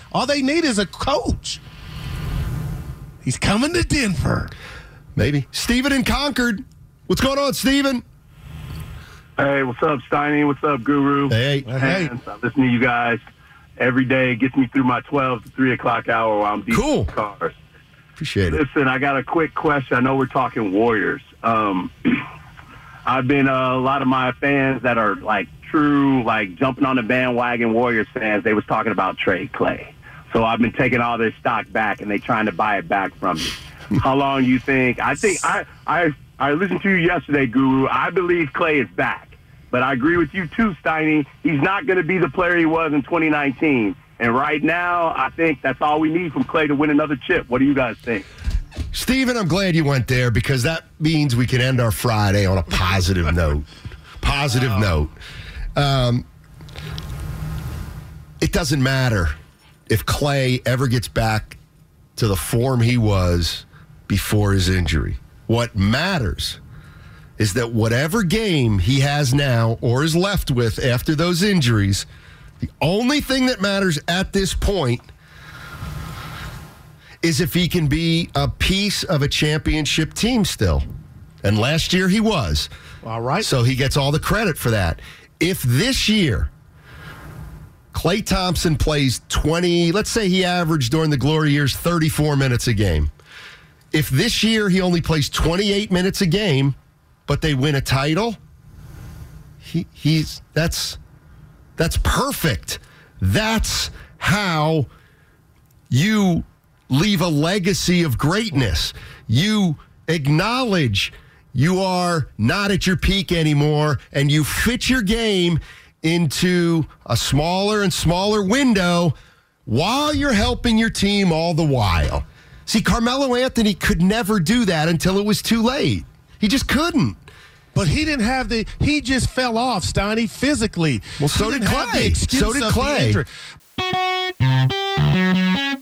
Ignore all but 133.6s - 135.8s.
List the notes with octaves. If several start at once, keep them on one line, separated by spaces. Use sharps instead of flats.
F#4
F#4
C3
G4
D2
F#3
F#3
C#4